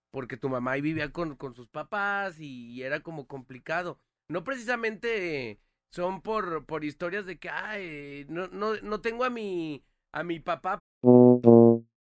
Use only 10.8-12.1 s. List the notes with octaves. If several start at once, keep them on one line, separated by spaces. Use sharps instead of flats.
B2
A#2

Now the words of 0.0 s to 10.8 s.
porque tu mamá ahí vivía con, con sus papás y, era como complicado. No precisamente son por, por historias de que, ay, no, no, no tengo a mi, a mi papá